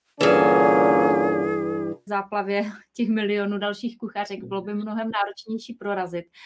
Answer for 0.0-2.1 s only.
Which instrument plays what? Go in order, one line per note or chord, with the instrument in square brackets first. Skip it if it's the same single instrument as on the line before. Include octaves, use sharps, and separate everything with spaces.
[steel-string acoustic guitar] G2 E3 [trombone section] A#2 D3 C#4 [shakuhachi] G#4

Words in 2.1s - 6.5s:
záplavě těch milionů dalších kuchařek, bylo by mnohem náročnější prorazit.